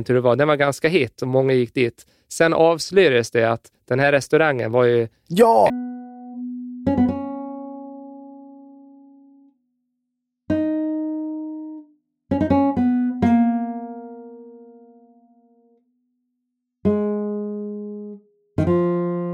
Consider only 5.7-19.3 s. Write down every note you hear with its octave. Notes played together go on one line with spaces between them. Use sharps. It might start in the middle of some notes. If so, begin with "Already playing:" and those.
Already playing: B3
C#4
B3
C#4
D#4
C#4
D#4
C#4
B3
A#3
G#3
D#3
F3